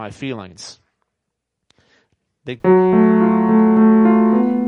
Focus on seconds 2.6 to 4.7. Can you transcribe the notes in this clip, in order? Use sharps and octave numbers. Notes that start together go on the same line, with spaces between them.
F#3
A3
F4
A3
A3
F4
B3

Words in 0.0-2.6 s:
my feelings. Big